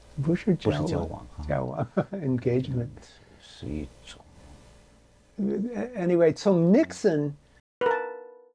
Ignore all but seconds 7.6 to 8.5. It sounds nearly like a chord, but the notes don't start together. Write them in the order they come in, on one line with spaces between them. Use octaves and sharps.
B4 A#4 A5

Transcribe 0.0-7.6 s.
不是不是交往啊，交往 engagement 是一种。Anyway，从 Nixon